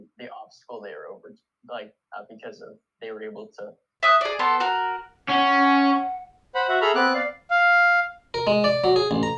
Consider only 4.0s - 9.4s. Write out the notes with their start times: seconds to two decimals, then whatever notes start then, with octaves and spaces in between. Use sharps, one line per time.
4.03 E5 D#6 F#6
4.21 G#4 D5
4.39 B3 A4 C6
4.60 F#4 A#4
5.29 C#4 F#5
6.55 C5 F#5 B5
6.69 F#4 E5 F#5
6.81 G#4 A4 E5 A#5 B5 F6
6.95 B3 C4 D6 F#6
7.14 D5 F5
7.50 F5
8.34 A#4
8.47 G#3
8.64 D5
8.84 F#3
8.96 G#4
9.11 A1
9.23 A#5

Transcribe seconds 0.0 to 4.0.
the obstacle they were over. Like not because of they were able to